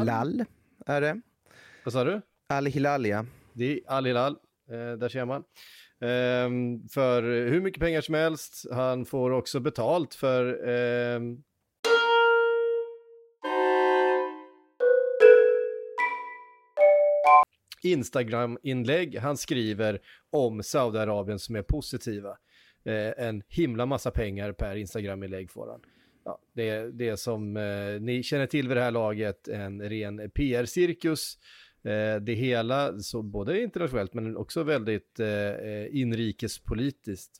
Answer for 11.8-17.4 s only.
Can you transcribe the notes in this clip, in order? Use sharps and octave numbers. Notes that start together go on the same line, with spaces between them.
A#4
D#4 F#4 C5 A5 B5
B4 C5
A4 B4 G#6 D7 E7
B5 B6 D7
D5 G5 C#7
F#5 A5 C6 D7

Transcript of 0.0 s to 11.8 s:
Hilal är det. Vad sa du? Al Hilal, ja. Det är Al Hilal, eh, där ser man. Ehm, för hur mycket pengar som helst. Han får också betalt för ehm,